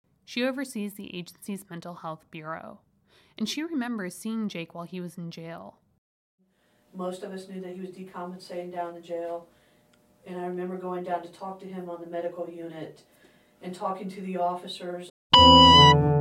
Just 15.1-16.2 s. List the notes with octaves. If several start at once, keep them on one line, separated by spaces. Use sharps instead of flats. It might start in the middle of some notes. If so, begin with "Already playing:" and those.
E2 C4 B5
D3